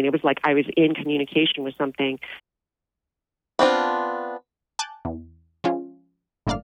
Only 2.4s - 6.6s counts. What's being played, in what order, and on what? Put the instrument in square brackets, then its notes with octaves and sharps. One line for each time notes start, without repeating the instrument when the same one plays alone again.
[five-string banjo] B3 C4 D4 F4
[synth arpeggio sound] G#5 A5 D6 F#6 G6 A6
E2
F3 G#3 C#4 F4
G1 A2 A#3 D5 F5 F6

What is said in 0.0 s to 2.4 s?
And it was like I was in communication with something